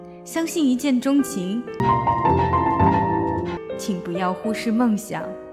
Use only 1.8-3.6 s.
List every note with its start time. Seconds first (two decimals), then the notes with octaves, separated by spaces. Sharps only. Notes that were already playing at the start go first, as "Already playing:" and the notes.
Already playing: C2 A#2 G3 A#5
1.89 C6
2.07 A#5
2.25 F2 C3 E3 A5
2.39 A#5
2.53 C6
2.66 A5
2.79 A1 G2 E3 G3 A5
2.86 A#5
2.94 A5
3.36 F3